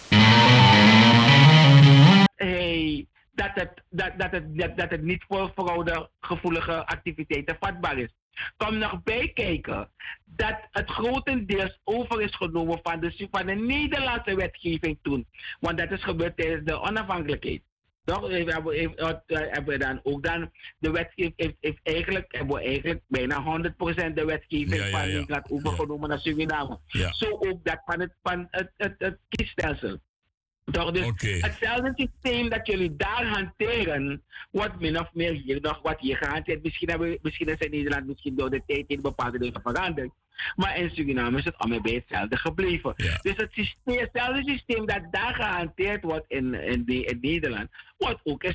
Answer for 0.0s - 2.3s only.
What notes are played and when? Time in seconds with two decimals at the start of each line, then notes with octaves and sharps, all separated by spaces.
0.13 G#2
0.19 A2
0.32 A#2
0.46 B2
0.59 G2
0.72 G#2
0.86 A2
1.01 A#2
1.13 A#2
1.28 C#3
1.45 D#3
1.64 C#3
1.82 C#3
2.09 G3